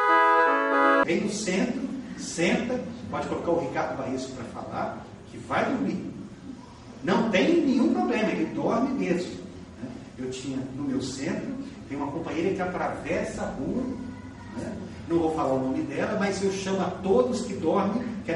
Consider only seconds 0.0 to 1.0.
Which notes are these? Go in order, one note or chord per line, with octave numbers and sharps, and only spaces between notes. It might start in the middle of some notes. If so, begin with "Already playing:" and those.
Already playing: G#4 B4
E4
B4
C#4 A4
G#4 B4
E4